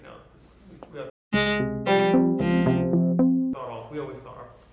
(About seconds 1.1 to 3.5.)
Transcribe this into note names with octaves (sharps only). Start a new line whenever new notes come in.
C#2 G#3
C3
F3 G3
C4
C#2 F3
C3
F3
C4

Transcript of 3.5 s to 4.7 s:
all we always thought our,